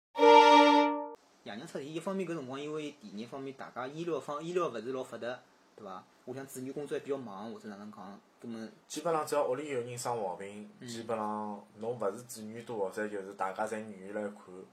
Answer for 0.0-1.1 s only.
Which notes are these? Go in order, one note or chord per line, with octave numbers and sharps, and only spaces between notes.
D4 A#4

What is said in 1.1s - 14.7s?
爷娘出事体，一方面搿辰光因为第二方面大家医疗方医疗勿是老发达，对伐？我想子女工作还比较忙，或者哪能讲，葛末基本上只要屋里有人生毛病，基本上侬勿是子女多，或者就是大家侪愿意来看，